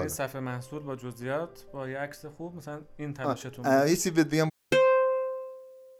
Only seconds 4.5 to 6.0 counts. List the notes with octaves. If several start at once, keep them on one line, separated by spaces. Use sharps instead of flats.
C5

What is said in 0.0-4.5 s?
کارو. صفحه محصول با جزئیات با یه عکس خوب مثلا این تلاشتون یه چیزی بهت بگم